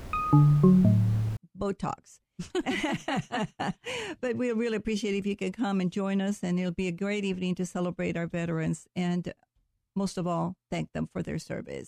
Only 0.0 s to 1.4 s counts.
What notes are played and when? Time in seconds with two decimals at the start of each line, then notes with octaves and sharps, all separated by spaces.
0.13 D#6
0.33 D3
0.63 F#3
0.85 A2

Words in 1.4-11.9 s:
Botox. but we really appreciate if you can come and join us, and it'll be a great evening to celebrate our veterans and most of all, thank them for their service.